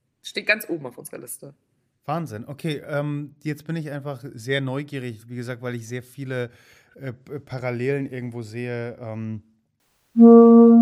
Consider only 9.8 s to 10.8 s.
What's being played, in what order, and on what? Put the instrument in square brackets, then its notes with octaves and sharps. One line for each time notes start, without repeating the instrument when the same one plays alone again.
[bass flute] A#3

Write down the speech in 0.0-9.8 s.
steht ganz oben auf unserer Liste. Wahnsinn. Okay, ähm, jetzt bin ich einfach sehr neugierig, wie gesagt, weil ich sehr viele äh, Parallelen irgendwo sehe ähm,